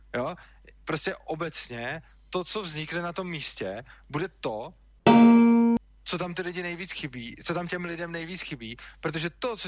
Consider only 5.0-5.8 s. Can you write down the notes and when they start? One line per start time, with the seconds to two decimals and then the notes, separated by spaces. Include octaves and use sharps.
5.06 A#3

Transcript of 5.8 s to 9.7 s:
co tam ty lidi nejvíc chybí, co tam těm lidem nejvíc chybí, protože to, co